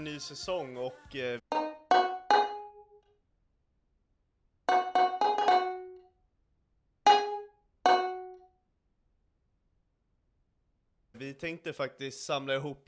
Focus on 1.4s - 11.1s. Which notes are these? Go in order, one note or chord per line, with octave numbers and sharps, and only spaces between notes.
D#4
F#4
G#4
F#4
F#4
G#4
G#4
F#4
G#4
F#4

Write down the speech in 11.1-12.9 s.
vi tänkte faktiskt samla ihop